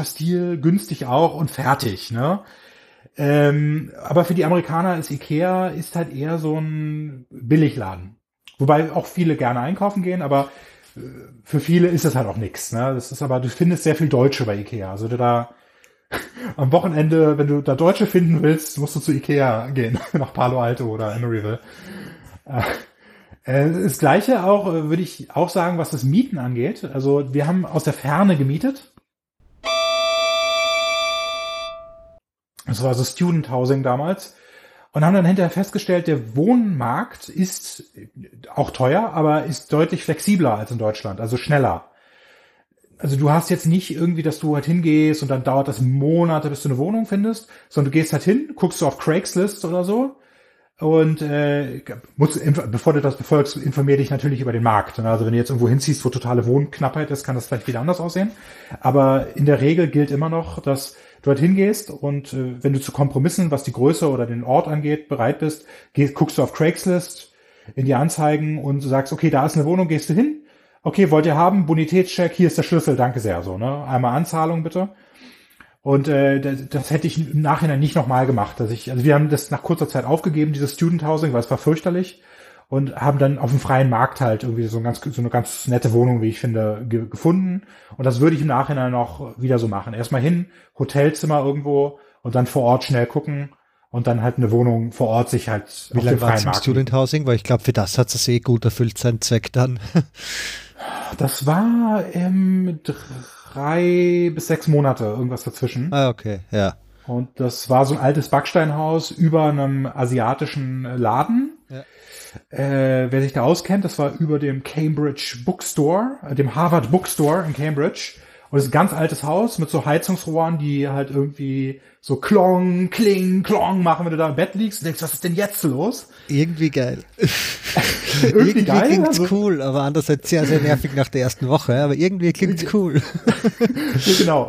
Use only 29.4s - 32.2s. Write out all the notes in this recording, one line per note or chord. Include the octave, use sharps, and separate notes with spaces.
E5 D6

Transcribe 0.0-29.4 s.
Stil, günstig auch und fertig, ne? Ähm, aber für die Amerikaner ist Ikea ist halt eher so ein Billigladen. Wobei auch viele gerne einkaufen gehen, aber äh, für viele ist es halt auch nichts. Ne? Das ist aber, du findest sehr viel Deutsche bei Ikea. Also da am Wochenende, wenn du da Deutsche finden willst, musst du zu Ikea gehen, nach Palo Alto oder Emeryville. Äh, äh, das Gleiche auch, äh, würde ich auch sagen, was das Mieten angeht. Also wir haben aus der Ferne gemietet.